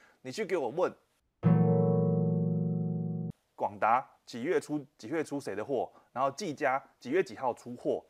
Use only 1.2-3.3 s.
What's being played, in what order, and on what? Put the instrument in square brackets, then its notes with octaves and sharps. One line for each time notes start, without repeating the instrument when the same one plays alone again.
[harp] A#2 E3 F#3 A3